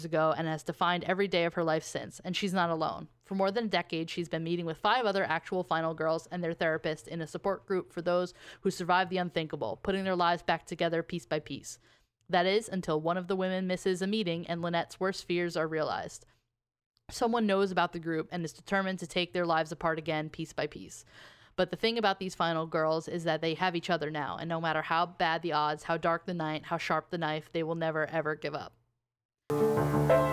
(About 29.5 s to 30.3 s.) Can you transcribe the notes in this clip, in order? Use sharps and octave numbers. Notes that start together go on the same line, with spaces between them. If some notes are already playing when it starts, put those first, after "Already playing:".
Already playing: A#1 D3
A3
D2
D2
C5 E5